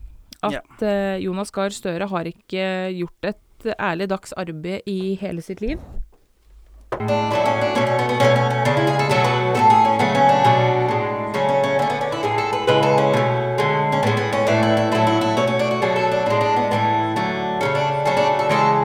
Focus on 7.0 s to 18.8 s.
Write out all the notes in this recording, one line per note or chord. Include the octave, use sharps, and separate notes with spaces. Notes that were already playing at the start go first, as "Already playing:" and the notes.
Already playing: A2 G#3
D4
A2 F#3 A3 E4
C#4
D4
B2 A3 C#4
C#4
B3
B3
B2 F#3 A3 C#4
C#4
C#4
C#3 G#3 D4
E4
G#4
A4
B2 F#3 A3 A4
B4
A2 E3 A3 A4
G#4
C#4
C#3 F#3 A3 B3
C#4
D4
B2 F#3 A3
A2 G#3
C#3 F#3 A3 C#4
C#4
C#4
D3 A3 B3
B3
C#4
E4
A2 G#3 G#4
A4
B4
C#3 E3 G#3 B4
A4
C#4
B2 A3
D3 G#3
C#4
A2 G#3 B3
B3
C#4
A2 E3 A3 D4
E4
E4
A2 F#3 A3 E4
E4
E4
B2 A3 C#4
C#4
D4
F#4
B2 F#3 A3 G#4
A4
D4
A2 G#3 D4
D4
B3
A2 E3 A3 B3
D3 F#3 A3
C#3 F#3 A3 C#4
D4
C#3 F#3 A3 A4
D4
A4
C#3 E3 G#3 A4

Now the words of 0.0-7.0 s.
At Ja. eh, Jonas Gahr Støre har ikke gjort et ærlig dags arbeid i hele sitt liv.